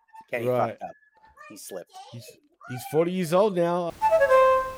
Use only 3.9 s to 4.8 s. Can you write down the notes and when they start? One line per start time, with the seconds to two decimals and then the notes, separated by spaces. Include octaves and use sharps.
4.02 A5
4.11 E5
4.20 C#5
4.28 C5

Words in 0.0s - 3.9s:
Kenny Right. fucked up. He slipped. he's, he's 40 years old now.